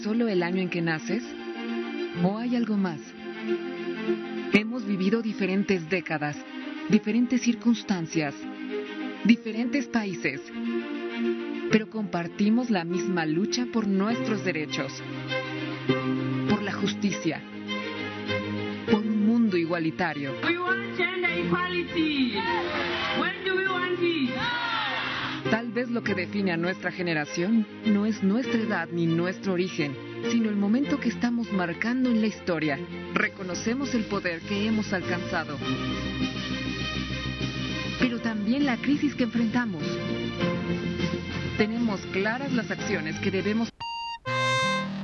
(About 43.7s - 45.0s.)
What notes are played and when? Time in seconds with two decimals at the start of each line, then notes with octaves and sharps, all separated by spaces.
43.81 A#5
44.27 B2 C5
44.62 D#3 G3